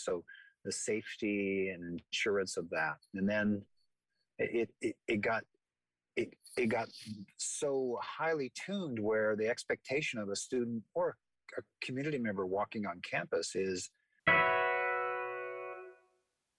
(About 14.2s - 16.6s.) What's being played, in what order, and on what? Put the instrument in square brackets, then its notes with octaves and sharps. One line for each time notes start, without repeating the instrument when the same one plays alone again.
[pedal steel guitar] F#4 B4 C#5 E5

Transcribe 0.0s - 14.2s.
So the safety and insurance of that, and then it it, it got it, it got so highly tuned where the expectation of a student or a community member walking on campus is